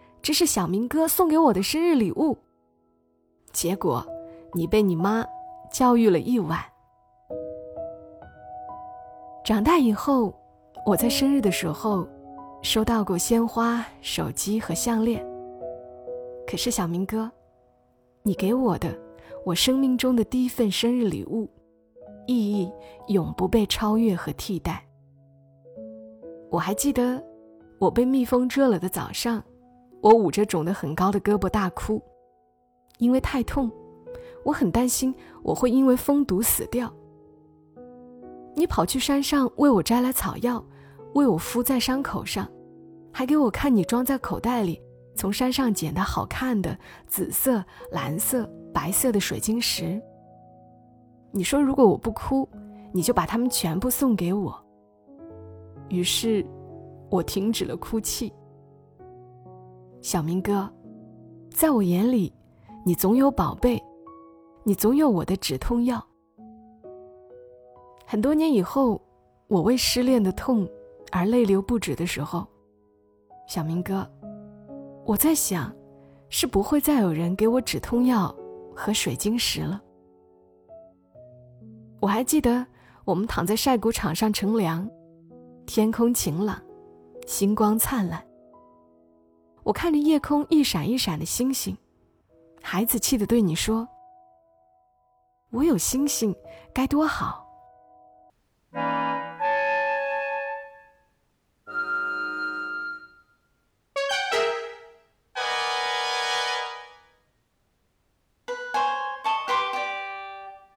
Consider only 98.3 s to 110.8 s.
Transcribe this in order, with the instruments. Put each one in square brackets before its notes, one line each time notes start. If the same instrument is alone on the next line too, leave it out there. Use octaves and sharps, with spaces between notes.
[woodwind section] E3 A#3 C#4 D#4 B4 D5
C#5 G#5 A5
G#2 F#3 D#4 D#6 F6
[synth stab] C#5
F#5 G5 G6
G#4 A#4 E5 G5
[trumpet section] A#4 B4 D5 D#5 F#5 G#5
[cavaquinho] B4
C5 C#5 G#5
D#5 A5 C#6
G4 B4 C6 D6
G4 D5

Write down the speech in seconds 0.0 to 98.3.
这是小明哥送给我的生日礼物。”结果，你被你妈教育了一晚。长大以后，我在生日的时候收到过鲜花、手机和项链。可是小明哥，你给我的我生命中的第一份生日礼物，意义永不被超越和替代。我还记得，我被蜜蜂蛰了的早上，我捂着肿得很高的胳膊大哭。因为太痛，我很担心我会因为蜂毒死掉。你跑去山上为我摘来草药，为我敷在伤口上，还给我看你装在口袋里从山上捡的好看的紫色、蓝色、白色的水晶石。你说如果我不哭，你就把它们全部送给我。于是，我停止了哭泣。小明哥，在我眼里。你总有宝贝，你总有我的止痛药。很多年以后，我为失恋的痛而泪流不止的时候，小明哥，我在想，是不会再有人给我止痛药和水晶石了。我还记得我们躺在晒谷场上乘凉，天空晴朗，星光灿烂。我看着夜空一闪一闪的星星。孩子气的对你说：“我有星星，该多好。”